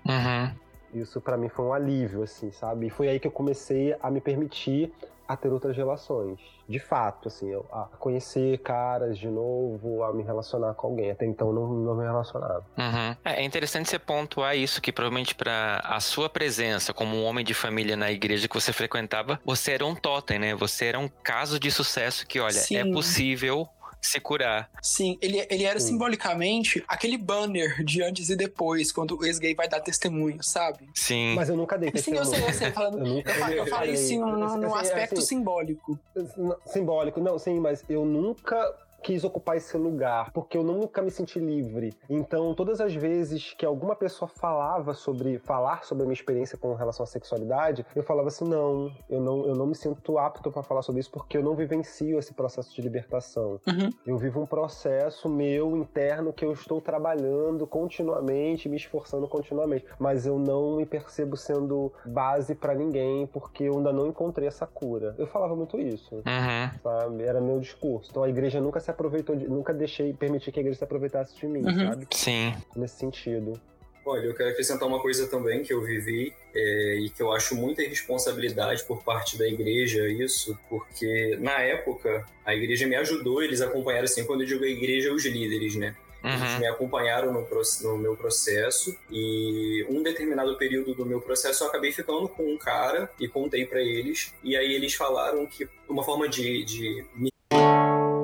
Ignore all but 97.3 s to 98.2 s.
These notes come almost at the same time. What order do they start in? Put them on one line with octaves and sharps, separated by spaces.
D3 A3 C#4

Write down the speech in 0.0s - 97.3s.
Uhum. Isso para mim foi um alívio, assim, sabe? E foi aí que eu comecei a me permitir a ter outras relações. De fato, assim, a conhecer caras de novo, a me relacionar com alguém. Até então não, não me relacionava. Uhum. É interessante você pontuar isso, que provavelmente para a sua presença como um homem de família na igreja que você frequentava, você era um totem, né? Você era um caso de sucesso que, olha, Sim. é possível se curar. Sim, ele, ele era Sim. simbolicamente aquele banner de antes e depois, quando o ex-gay vai dar testemunho, sabe? Sim. Mas eu nunca dei testemunho. Sim, eu sei, eu sei. Falando, eu, nunca eu, eu falei no assim, aspecto assim, simbólico. Simbólico, não, sim, mas eu nunca quis ocupar esse lugar, porque eu nunca me senti livre. Então, todas as vezes que alguma pessoa falava sobre falar sobre a minha experiência com relação à sexualidade, eu falava assim: "Não, eu não, eu não me sinto apto para falar sobre isso porque eu não vivencio esse processo de libertação. Uhum. Eu vivo um processo meu interno que eu estou trabalhando continuamente, me esforçando continuamente, mas eu não me percebo sendo base para ninguém porque eu ainda não encontrei essa cura. Eu falava muito isso, uhum. sabe? Era meu discurso. Então a igreja nunca se aproveitou de, nunca deixei permitir que a igreja se aproveitasse de mim, uhum. sabe? Sim. Nesse sentido. Olha, eu quero acrescentar uma coisa também que eu vivi é, e que eu acho muita irresponsabilidade por parte da igreja isso, porque na época a igreja me ajudou, eles acompanharam assim, quando eu digo a igreja, os líderes, né? Eles uhum. me acompanharam no, no, meu processo e um determinado período do meu processo eu acabei ficando com um cara e contei para eles e aí eles falaram que uma forma de, de me